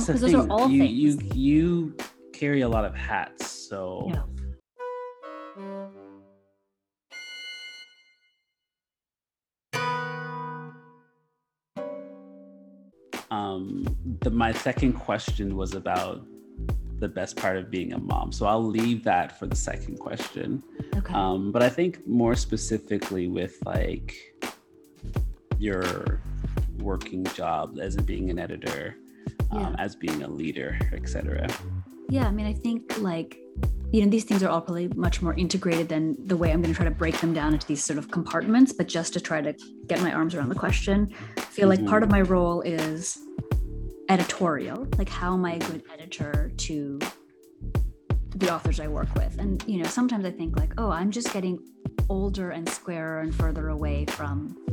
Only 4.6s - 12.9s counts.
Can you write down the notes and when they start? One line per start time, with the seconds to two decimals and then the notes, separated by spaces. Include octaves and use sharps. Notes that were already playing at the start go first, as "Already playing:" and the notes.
4.78 B4
5.23 D#4 B4 C#5 D#5 E5
5.57 G3
5.94 G2
7.11 F#6 C7
9.73 D#3 B3 B4
11.76 G3 C4 C#4 B4 C#5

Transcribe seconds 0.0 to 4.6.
Because those are all you, things. You you carry a lot of hats, so Yeah.